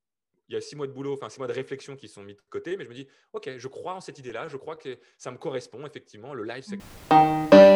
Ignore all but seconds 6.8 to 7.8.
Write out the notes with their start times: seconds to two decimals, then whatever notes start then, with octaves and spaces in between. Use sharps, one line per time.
7.11 D#3
7.52 G3 D4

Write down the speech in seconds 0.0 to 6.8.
il y a six mois de boulot, enfin six mois de réflexion qui sont mis de côté, mais je me dis, OK, je crois en cette idée-là, je crois que ça me correspond, effectivement, le live, c'est mhm.